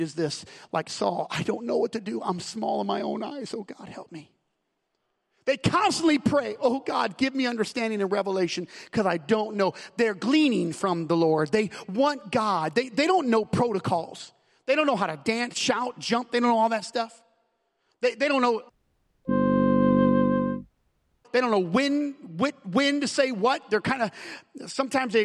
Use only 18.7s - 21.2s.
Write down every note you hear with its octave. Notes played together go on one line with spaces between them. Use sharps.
G1 C5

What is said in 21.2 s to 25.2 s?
they don't know when, when to say what. They're kind of, sometimes they,